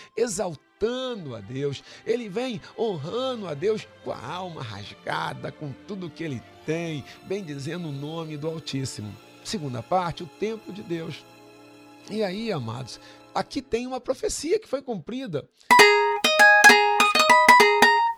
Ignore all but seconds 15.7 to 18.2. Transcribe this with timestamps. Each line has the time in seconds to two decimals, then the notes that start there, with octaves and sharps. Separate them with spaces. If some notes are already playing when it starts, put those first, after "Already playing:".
15.71 B5
15.79 G#4 A#5
16.24 D#5
16.39 G#5
16.64 G#5
16.69 G#4 A#5
17.00 D#6
17.15 D#5 D#6
17.30 B5
17.48 B5
17.60 G#4 A#5
17.82 A#5